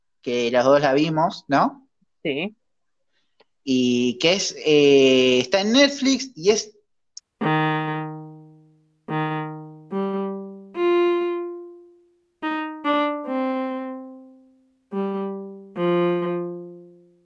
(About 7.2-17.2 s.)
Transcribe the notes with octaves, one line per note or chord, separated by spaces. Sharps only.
D#3
D#3
G3
F4
D#4
D4
C4
G3
F3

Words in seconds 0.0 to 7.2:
que las dos la vimos, ¿no? Sí. Y que es, está en Netflix y es